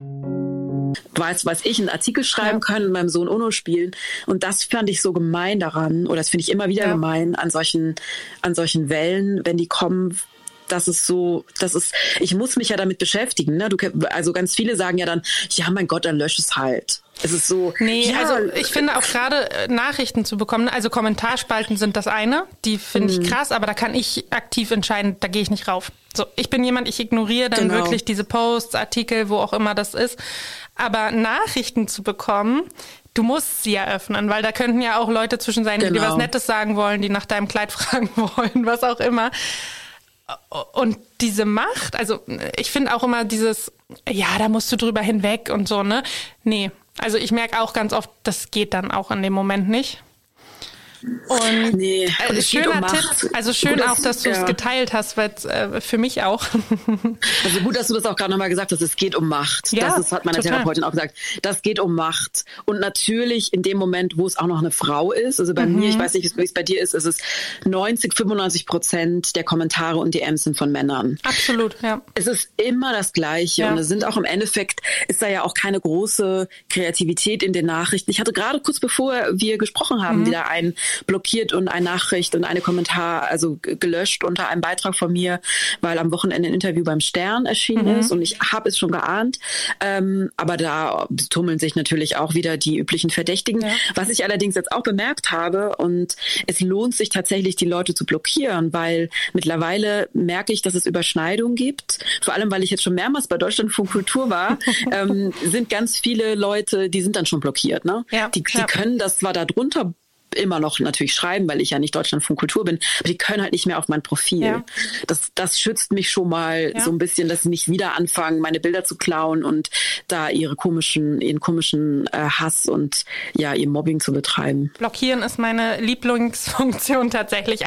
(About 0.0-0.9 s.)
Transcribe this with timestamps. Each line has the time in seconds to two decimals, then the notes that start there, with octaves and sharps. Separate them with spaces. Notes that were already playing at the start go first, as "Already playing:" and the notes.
Already playing: C#3
0.23 F#3 C#4
0.69 C#3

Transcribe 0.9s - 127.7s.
weiß was ich, einen Artikel schreiben ja. können, mit meinem Sohn Uno spielen. Und das fand ich so gemein daran, oder das finde ich immer wieder ja. gemein an solchen, an solchen Wellen, wenn die kommen, das ist so, das ist, ich muss mich ja damit beschäftigen. Ne? Du, also ganz viele sagen ja dann, ja, mein Gott, dann lösch es halt. Es ist so. Nee, ja. also ich finde auch gerade äh, Nachrichten zu bekommen, also Kommentarspalten sind das eine, die finde mhm. ich krass, aber da kann ich aktiv entscheiden, da gehe ich nicht rauf. So, ich bin jemand, ich ignoriere dann genau. wirklich diese Posts, Artikel, wo auch immer das ist. Aber Nachrichten zu bekommen, du musst sie eröffnen, weil da könnten ja auch Leute zwischen sein, genau. die dir was genau. Nettes sagen wollen, die nach deinem Kleid fragen wollen, was auch immer. Und diese Macht, also ich finde auch immer dieses, ja, da musst du drüber hinweg und so, ne? Nee, also ich merke auch ganz oft, das geht dann auch in dem Moment nicht. Und nee, äh, schöner um Tipp, also schön gut, auch, dass du es ja. geteilt hast, weil äh, für mich auch. Also gut, dass du das auch gerade nochmal gesagt hast, es geht um Macht. Ja, das ist, hat meine total. Therapeutin auch gesagt. Das geht um Macht. Und natürlich in dem Moment, wo es auch noch eine Frau ist, also bei mhm. mir, ich weiß nicht, wie es bei dir ist, ist es 90, 95 Prozent der Kommentare und DMs sind von Männern. Absolut, ja. Es ist immer das Gleiche. Ja. Und es sind auch im Endeffekt, ist da ja auch keine große Kreativität in den Nachrichten. Ich hatte gerade kurz bevor wir gesprochen haben, mhm. wieder einen blockiert und eine Nachricht und eine Kommentar, also gelöscht unter einem Beitrag von mir, weil am Wochenende ein Interview beim Stern erschienen mhm. ist und ich habe es schon geahnt. Ähm, aber da tummeln sich natürlich auch wieder die üblichen Verdächtigen. Ja. Was ich allerdings jetzt auch bemerkt habe und es lohnt sich tatsächlich, die Leute zu blockieren, weil mittlerweile merke ich, dass es Überschneidungen gibt. Vor allem, weil ich jetzt schon mehrmals bei Deutschlandfunk Kultur war, ähm, sind ganz viele Leute, die sind dann schon blockiert. Ne? Ja, die, die können das zwar da drunter immer noch natürlich schreiben, weil ich ja nicht Deutschland von Kultur bin, aber die können halt nicht mehr auf mein Profil. Ja. Das, das schützt mich schon mal ja. so ein bisschen, dass sie nicht wieder anfangen, meine Bilder zu klauen und da ihre komischen, ihren komischen äh, Hass und ja, ihr Mobbing zu betreiben. Blockieren ist meine Lieblingsfunktion tatsächlich.